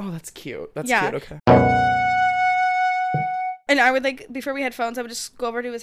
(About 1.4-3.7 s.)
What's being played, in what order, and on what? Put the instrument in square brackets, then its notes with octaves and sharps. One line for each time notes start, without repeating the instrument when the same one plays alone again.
[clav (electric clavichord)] C#2 F#2 B2 [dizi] F#5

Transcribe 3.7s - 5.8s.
and I would like before we had phones, I would just go over to his